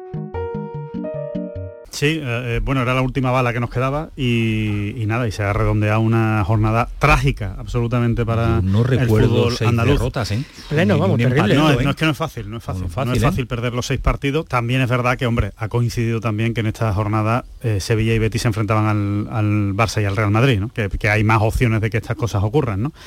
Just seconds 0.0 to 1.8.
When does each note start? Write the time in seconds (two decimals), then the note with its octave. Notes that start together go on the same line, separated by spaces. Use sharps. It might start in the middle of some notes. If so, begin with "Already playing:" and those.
Already playing: F#4
0.14 D#3 G#3
0.34 F2 A#4
0.54 D#3 G#3
0.74 D3
0.94 F#3 A#3 D4
1.04 D#5
1.14 D3 D5
1.35 F#3 A#3 D4
1.55 F#2